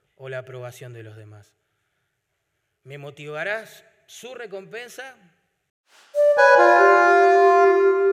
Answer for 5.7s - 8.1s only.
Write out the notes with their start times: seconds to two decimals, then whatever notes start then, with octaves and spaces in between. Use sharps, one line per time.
6.16 D5
6.38 B4 C#5 G#5
6.58 F4 D5
6.78 G4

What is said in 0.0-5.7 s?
o la aprobación de los demás? ¿Me motivarás su recompensa,